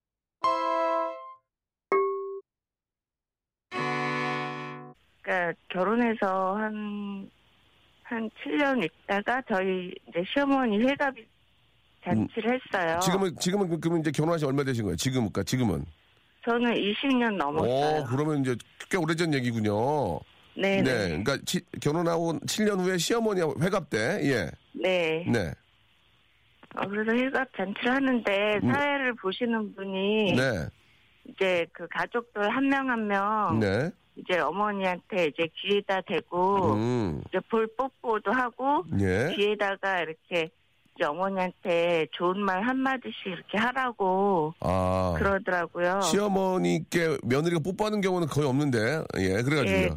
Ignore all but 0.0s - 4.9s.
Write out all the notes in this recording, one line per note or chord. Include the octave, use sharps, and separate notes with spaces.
E4 C5 E5 C6
G4
D3 B3 F#4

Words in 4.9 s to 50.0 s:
그러니까 결혼해서 한, 한 7년 있다가 저희 이제 시어머니 회갑이 잔치를 했어요. 음. 지금은 지금은 그- 그러면 이제 결혼하신 지 얼마 되신 거예요? 지금 그러니까 지금은. 저는 20년 넘었어요. 오, 그러면 이제 꽤 오래전 얘기군요. 네, 네. 그러니까 치- 결혼하고 7년 후에 시어머니 회갑 때, 예, 네. 네, 어, 그래서 회갑 잔치를 하는데 음. 사회를 보시는 분이 네, 이제 그 가족들 한 명 한명 네, 이제 어머니한테 이제 귀에다 대고 음, 이제 볼 뽀뽀도 하고 예, 귀에다가 이렇게 어머니한테 좋은 말 한마디씩 이렇게 하라고 아, 그러더라고요. 시어머니께 며느리가 뽀뽀하는 경우는 거의 없는데, 예, 예, 그래가지고요.